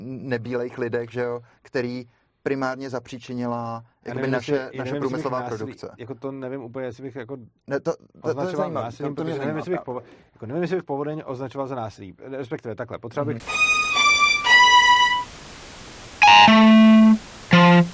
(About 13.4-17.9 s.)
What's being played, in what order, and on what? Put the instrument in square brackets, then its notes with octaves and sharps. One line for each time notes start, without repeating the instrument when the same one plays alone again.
[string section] D#6
D6
B5
[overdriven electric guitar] G#5 A#5
A3
F3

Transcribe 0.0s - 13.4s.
nebílejch lidech, že jo, který primárně zapříčinila jakoby nevím, naše, jestli- naše nevím, průmyslová násilí- produkce. Jako to nevím úplně, jestli bych jako Ne, to, to, to, to je označoval násilím, to, to nevím, jestli bych, povo- jako nevím, jestli bych povodeň označoval za násilí. Respektive takhle, potřeba bych Mhm.